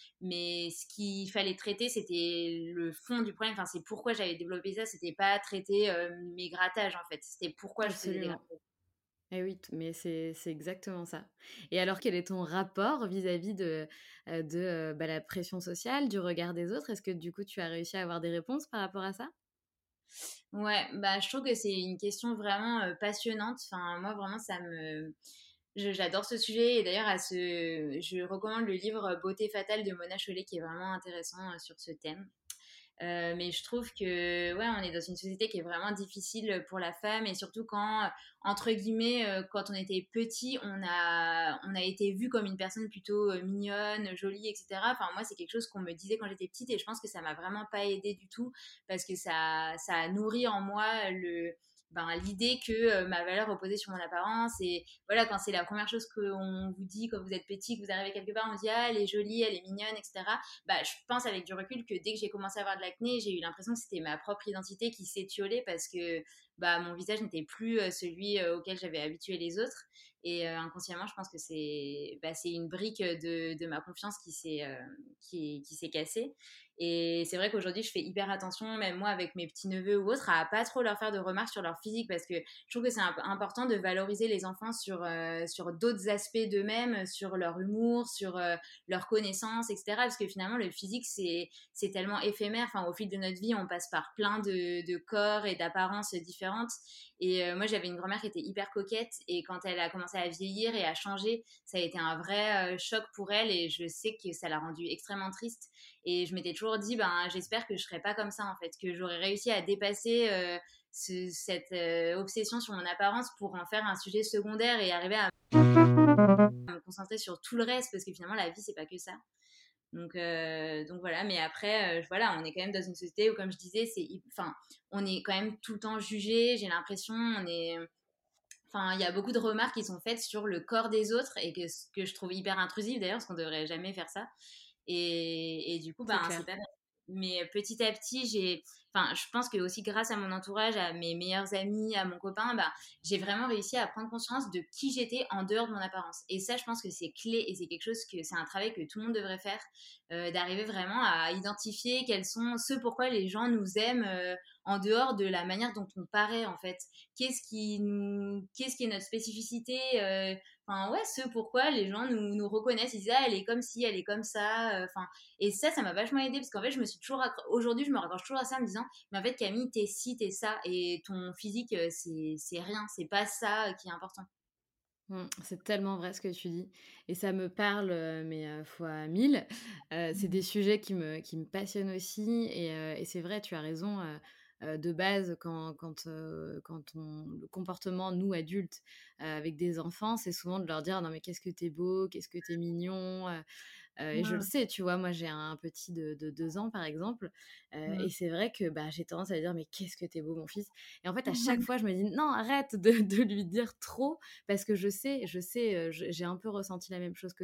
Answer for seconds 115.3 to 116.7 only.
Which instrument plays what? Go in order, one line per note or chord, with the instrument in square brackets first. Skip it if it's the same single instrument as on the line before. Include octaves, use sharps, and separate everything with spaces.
[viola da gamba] B2 [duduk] D#4
[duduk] E4
D#4
D4
G#3
G3
G#3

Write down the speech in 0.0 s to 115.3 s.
mais ce qu'il fallait traiter, c'était le fond du problème. Enfin, c'est pourquoi j'avais développé ça. C'était pas traiter mes grattages en fait. C'était pourquoi je faisais des grattages. Eh oui, mais c'est exactement ça. Et alors, quel est ton rapport vis-à-vis de, euh, euh, bah, la pression sociale, du regard des autres? Est-ce que du coup, tu as réussi à avoir des réponses par rapport à ça? Ouais, bah, je trouve que c'est une question vraiment passionnante. Enfin, moi, vraiment, ça me. J'adore ce sujet et d'ailleurs, je recommande le livre Beauté fatale de Mona Chollet qui est vraiment intéressant sur ce thème. Euh, mais je trouve que ouais, on est dans une société qui est vraiment difficile pour la femme et surtout quand entre guillemets euh, quand on était petit, on a on a été vu comme une personne plutôt euh, mignonne, jolie, etc. Enfin moi c'est quelque chose qu'on me disait quand j'étais petite et je pense que ça m'a vraiment pas aidé du tout parce que ça ça a nourri en moi le ben, l'idée que euh, ma valeur reposait sur mon apparence. Et voilà, quand c'est la première chose qu'on vous dit quand vous êtes petit, que vous arrivez quelque part, on dit ah, elle est jolie, elle est mignonne, etc. Bah, je pense avec du recul que dès que j'ai commencé à avoir de l'acné, j'ai eu l'impression que c'était ma propre identité qui s'étiolait parce que bah, mon visage n'était plus euh, celui euh, auquel j'avais habitué les autres. Et inconsciemment, je pense que c'est bah, une brique de, de, ma confiance qui s'est qui, qui cassée. Et c'est vrai qu'aujourd'hui, je fais hyper attention, même moi avec mes petits neveux ou autres, à pas trop leur faire de remarques sur leur physique parce que je trouve que c'est important de valoriser les enfants sur, euh, sur d'autres aspects d'eux-mêmes, sur leur humour, sur euh, leur connaissance, etc. Parce que finalement, le physique, c'est, tellement éphémère. Enfin, au fil de notre vie, on passe par plein de, de corps et d'apparences Et euh, moi, j'avais une grand-mère qui était hyper coquette et quand elle a commencé à vieillir et à changer, ça a été un vrai choc pour elle et je sais que ça l'a rendue extrêmement triste. Et je m'étais toujours dit, ben, j'espère que je serai pas comme ça, en fait, que j'aurais réussi à dépasser euh, cette euh, obsession sur mon apparence pour en faire un sujet secondaire et arriver à